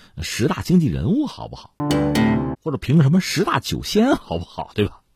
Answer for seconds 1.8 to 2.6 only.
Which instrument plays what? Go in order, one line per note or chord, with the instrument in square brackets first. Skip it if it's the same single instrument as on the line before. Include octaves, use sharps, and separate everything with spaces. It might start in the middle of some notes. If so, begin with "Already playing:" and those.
Already playing: [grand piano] D3
[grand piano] D2 [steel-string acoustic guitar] G2
[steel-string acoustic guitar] A2 [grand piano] C3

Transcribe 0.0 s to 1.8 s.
十大经济人物好不好？